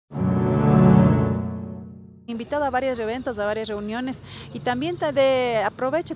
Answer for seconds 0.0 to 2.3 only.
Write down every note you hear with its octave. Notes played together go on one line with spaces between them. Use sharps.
C#2 F#2 B2 D3 F#3 A3